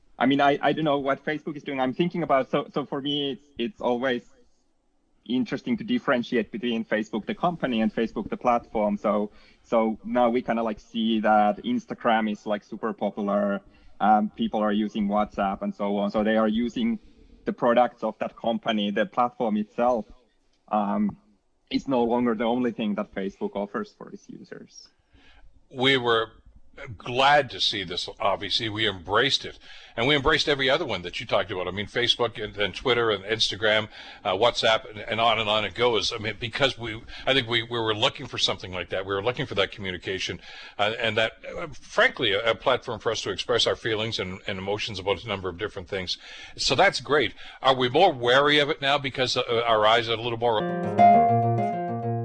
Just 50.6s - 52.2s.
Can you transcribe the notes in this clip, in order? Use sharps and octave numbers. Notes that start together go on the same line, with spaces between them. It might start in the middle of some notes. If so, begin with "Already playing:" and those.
Already playing: F3 D5
G3
G#2
G#3 F5
D#2
A#2
A#2
G#3 F5
F3
A#2
A#2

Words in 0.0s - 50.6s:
I mean, I, I don't know what Facebook is doing. I'm thinking about so so for me, it's it's always interesting to differentiate between Facebook the company and Facebook the platform. So so now we kind of like see that Instagram is like super popular. Um, people are using WhatsApp and so on. So they are using the products of that company. The platform itself um, is no longer the only thing that Facebook offers for its users. We were glad to see this. Obviously, we embraced it, and we embraced every other one that you talked about. I mean, Facebook and, and Twitter and Instagram, uh, WhatsApp, and, and, on and on it goes. I mean, because we, I think we, we were looking for something like that. We were looking for that communication, uh, and that, uh, frankly, a, a, platform for us to express our feelings and, and, emotions about a number of different things. So that's great. Are we more wary of it now because uh, our eyes are a little more